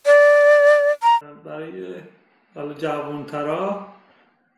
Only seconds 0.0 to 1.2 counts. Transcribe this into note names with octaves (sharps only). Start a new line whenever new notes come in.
D5
A#5